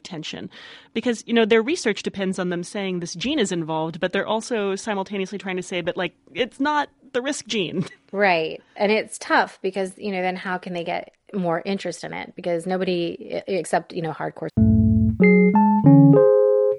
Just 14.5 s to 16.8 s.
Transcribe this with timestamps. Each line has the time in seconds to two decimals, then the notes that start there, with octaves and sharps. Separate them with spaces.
14.57 C#2 F#2 A2 A3
15.20 F#3 G#4 C7
15.54 G#3 A5
15.84 D3 E3 C#4
16.13 G#4 C5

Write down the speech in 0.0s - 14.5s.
tension. Because, you know, their research depends on them saying this gene is involved, but they're also simultaneously trying to say, but like, it's not the risk gene. Right. And it's tough because, you know, then how can they get more interest in it? Because nobody except, you know, hardcore